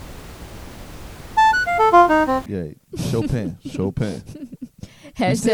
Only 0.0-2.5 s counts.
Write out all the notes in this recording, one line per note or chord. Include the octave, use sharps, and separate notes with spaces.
A5
F#6
F5
A4
F4
D#4
C4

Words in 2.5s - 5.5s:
Yeah, Chopin, Chopin. Hashtag.